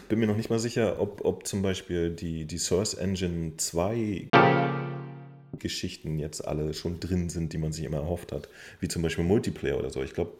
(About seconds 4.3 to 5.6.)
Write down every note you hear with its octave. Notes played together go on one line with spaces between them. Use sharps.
A#2 C#3 F3 G4 A4